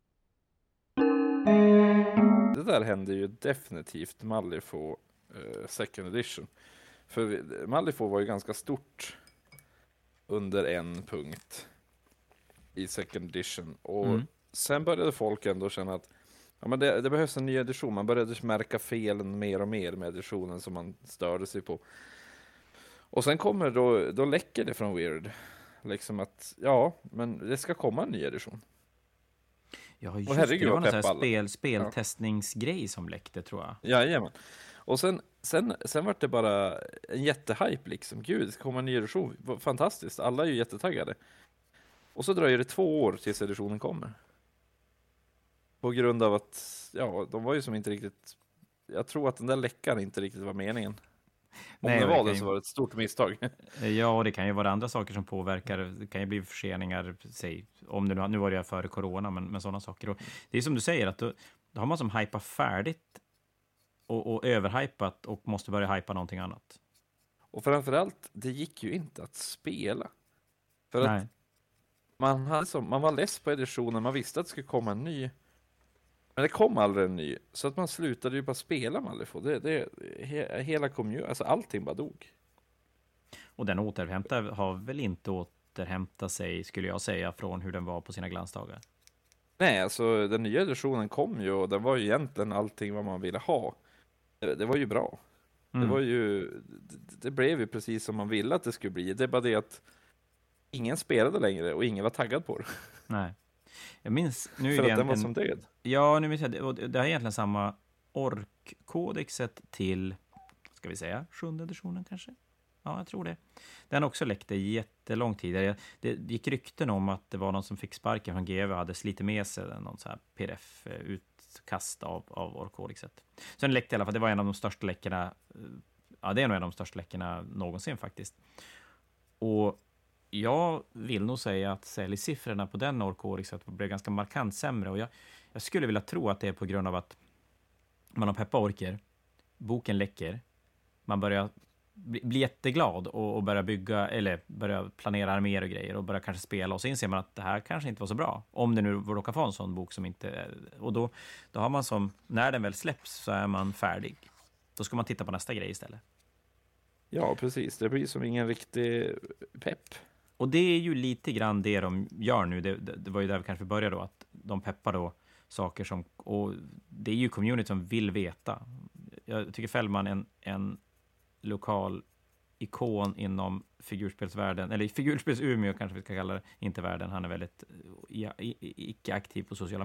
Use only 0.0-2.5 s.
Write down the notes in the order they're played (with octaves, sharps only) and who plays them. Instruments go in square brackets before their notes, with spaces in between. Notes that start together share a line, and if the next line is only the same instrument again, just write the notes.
[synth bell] C#4 D#4 A#4
[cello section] G#3 [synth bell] E5
[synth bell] G#3 A#3 B3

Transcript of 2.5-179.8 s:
Det där hände ju definitivt Malifo eh, second edition. För Malifo var ju ganska stort under en punkt i second edition. Och mm. sen började folk ändå känna att ja, men det, det, behövs en ny edition. Man började märka felen mer och mer med editionen som man störde sig på. Och sen kommer då, då läcker det från Weird. Liksom att, ja, men det ska komma en ny edition. Ja, just och herregud, det var någon spel, speltestningsgrej ja. som läckte tror jag. Jajamän. Och sen, sen, sen var det bara en jättehype liksom. Gud, det ska komma en ny edition. Fantastiskt, alla är ju jättetaggade. Och så dröjer det två år tills editionen kommer. På grund av att, ja, de var ju som inte riktigt... Jag tror att den där läckan inte riktigt var meningen. Om Nej, det var det, det så var det ett stort misstag. Ja, och det kan ju vara andra saker som påverkar. Det kan ju bli förseningar, säg, om det nu, nu var det före corona, men, men sådana saker. Och det är som du säger, att då, då har man som hypat färdigt och, och överhypat och måste börja hypa någonting annat. Och framförallt, det gick ju inte att spela. För Nej. att man, hade som, man var less på editionen, man visste att det skulle komma en ny. Men det kom aldrig en ny, så att man slutade ju bara spela Malifo. Det, det, he, hela community, alltså allting bara dog. Och den återhämtar har väl inte återhämtat sig, skulle jag säga, från hur den var på sina glansdagar? Nej, alltså den nya editionen kom ju och den var ju egentligen allting vad man ville ha. Det, det var ju bra. Mm. Det var ju, det, det, blev ju precis som man ville att det skulle bli. Det är bara det att ingen spelade längre och ingen var taggad på det. Nej. Jag minns... Nu För att den var som död? Ja, nu minns jag. Det, det är egentligen samma ork-kodexet till, ska vi säga, sjunde editionen kanske? Ja, jag tror det. Den också läckte jättelång tid. Det, det gick rykten om att det var någon som fick sparken från GW och hade slitit med sig någon så här pdf-utkast av, av ork-kodexet. Så den läckte i alla fall. Det var en av de största läckorna. Ja, det är nog en av de största läckorna någonsin faktiskt. Och jag vill nog säga att säljsiffrorna på den ork blev ganska markant sämre. Och jag, jag, skulle vilja tro att det är på grund av att man har peppa orker, boken läcker, man börjar bli, bli jätteglad och, och börja bygga, eller börja planera arméer och grejer och börja kanske spela och så inser man att det här kanske inte var så bra. Om det nu råkar vara en sån bok som inte... Och då, då har man som, när den väl släpps så är man färdig. Då ska man titta på nästa grej istället. Ja, precis. Det blir som ingen riktig pepp. Och det är ju lite grann det de gör nu. Det, det, det var ju där vi kanske började då, att de peppar då saker som... Och det är ju community som vill veta. Jag tycker Fällman är en, en lokal ikon inom figurspelsvärlden, eller figurspels-Umeå kanske vi ska kalla det, inte världen. Han är väldigt eh, icke-aktiv på sociala